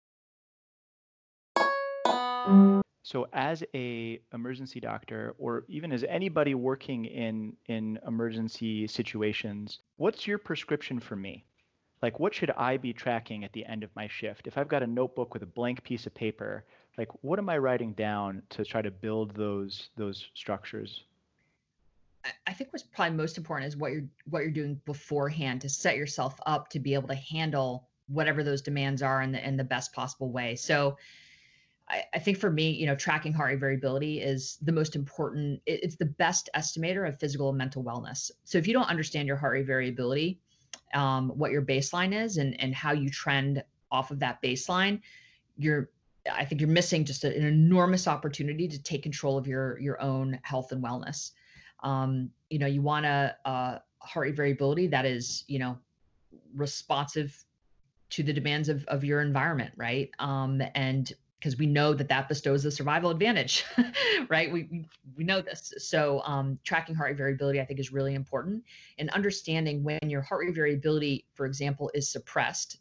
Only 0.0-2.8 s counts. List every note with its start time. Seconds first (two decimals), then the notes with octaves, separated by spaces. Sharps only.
1.56 C#5
2.05 B3
2.46 G3